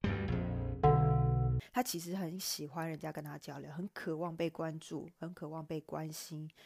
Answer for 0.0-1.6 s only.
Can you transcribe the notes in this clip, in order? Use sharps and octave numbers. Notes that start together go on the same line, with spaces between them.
D2 G2 G3
A#1 F2
B1 D3